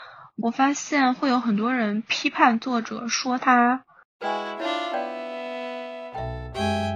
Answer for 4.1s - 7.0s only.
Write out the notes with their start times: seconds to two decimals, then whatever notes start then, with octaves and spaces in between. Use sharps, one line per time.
4.22 G#3 E4 F#4 B4 G5 G#5
4.60 D4 E4 F4 C#5 E5
4.93 B3 C#5 D5 G5
6.15 B1 A4 E5 G5
6.55 F#2 G#3 G4 E5 G5 G#5 D6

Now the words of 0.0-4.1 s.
我发现会有很多人批判作者，说他